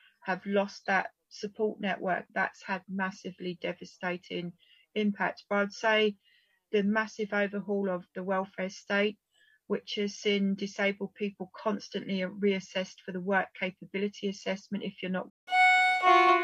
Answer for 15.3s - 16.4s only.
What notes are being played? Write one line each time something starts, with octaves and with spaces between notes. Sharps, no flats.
F#5
F4 F#4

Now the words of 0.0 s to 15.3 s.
have lost that support network. That's had massively devastating impact. But I'd say the massive overhaul of the welfare state, which has seen disabled people constantly reassessed for the work capability assessment if you're not